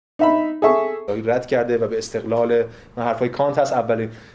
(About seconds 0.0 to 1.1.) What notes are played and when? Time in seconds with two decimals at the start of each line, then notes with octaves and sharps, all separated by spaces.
0.19 D#4 E5 B5
0.62 G#4 A4 E5 C#6